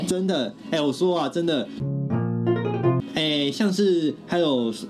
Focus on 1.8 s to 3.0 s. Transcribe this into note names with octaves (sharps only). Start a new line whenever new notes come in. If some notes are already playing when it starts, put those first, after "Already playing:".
Already playing: C#3 F3 G#3
A#2 F3 A#3
F4
A#4
G#4
G4
C3 F3 F4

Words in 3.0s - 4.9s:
哎，像是还有